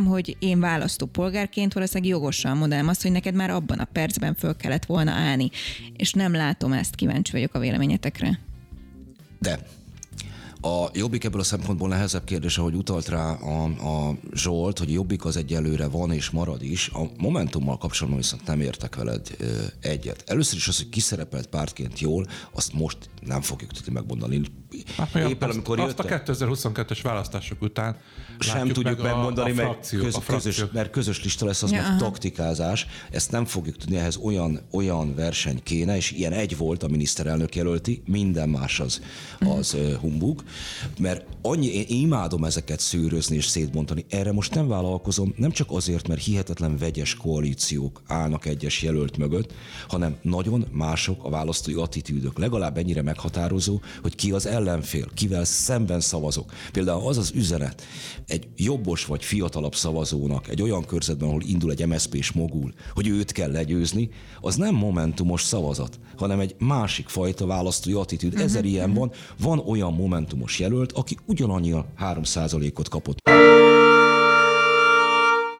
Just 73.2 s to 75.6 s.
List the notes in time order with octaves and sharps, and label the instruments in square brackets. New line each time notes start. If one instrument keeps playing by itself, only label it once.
[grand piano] D3 A#3 B6 [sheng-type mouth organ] A#4 D6 F6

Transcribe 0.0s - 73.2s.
hogy én választó polgárként valószínűleg jogosan mondanám azt, hogy neked már abban a percben föl kellett volna állni. És nem látom ezt, kíváncsi vagyok a véleményetekre. De a Jobbik ebből a szempontból nehezebb kérdés, ahogy utalt rá a, a Zsolt, hogy Jobbik az egyelőre van és marad is. A Momentummal kapcsolatban viszont nem értek veled egyet. Először is az, hogy kiszerepelt pártként jól, azt most nem fogjuk tudni megmondani. Hát, Éppen azt, amikor azt jöttem, a 2022-es választások után sem tudjuk meg megmondani, a, a frakció, mert, köz, a közös, mert közös lista lesz, az ja. meg taktikázás. Ezt nem fogjuk tudni, ehhez olyan, olyan verseny kéne, és ilyen egy volt a miniszterelnök jelölti, minden más az, az uh, humbug mert annyi, én imádom ezeket szűrözni és szétbontani. Erre most nem vállalkozom, nem csak azért, mert hihetetlen vegyes koalíciók állnak egyes jelölt mögött, hanem nagyon mások a választói attitűdök. Legalább ennyire meghatározó, hogy ki az ellenfél, kivel szemben szavazok. Például az az üzenet egy jobbos vagy fiatalabb szavazónak egy olyan körzetben, ahol indul egy MSZP-s mogul, hogy őt kell legyőzni, az nem momentumos szavazat, hanem egy másik fajta választói attitűd. Ezer uh-huh. ilyen van. Van olyan momentumos jelölt, aki ugyanannyi a 3%-ot kapott,